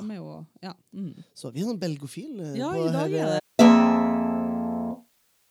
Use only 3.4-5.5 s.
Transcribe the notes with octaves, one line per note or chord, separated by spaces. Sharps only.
F2 A#3 C4 G#4 A4 E5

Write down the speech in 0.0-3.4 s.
De er jo Ja. Mm. Så vi er sånn belgofil eh, Ja, på denne eh,